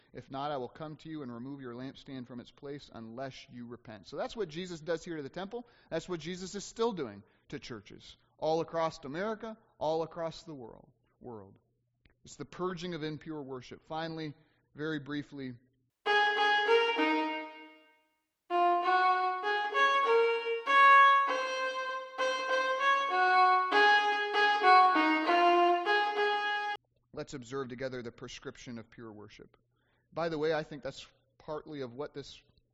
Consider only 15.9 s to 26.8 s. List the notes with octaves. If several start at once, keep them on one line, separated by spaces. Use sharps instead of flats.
G#4
G#4
A#4
D#4
F4
F#4
G#4
C#5
A#4
C#5
C5
C5
C5
C#5
F#4
G#4
G#4
F#4
D#4
F4
G#4
G#4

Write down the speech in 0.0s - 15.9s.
If not, I will come to you and remove your lampstand from its place unless you repent. So that's what Jesus does here to the temple. That's what Jesus is still doing to churches all across America, all across the world. world. It's the purging of impure worship. Finally, very briefly,